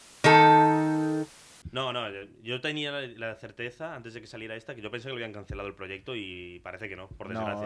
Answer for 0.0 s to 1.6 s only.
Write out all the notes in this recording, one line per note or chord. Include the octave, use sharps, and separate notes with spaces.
D#3 D#4 A4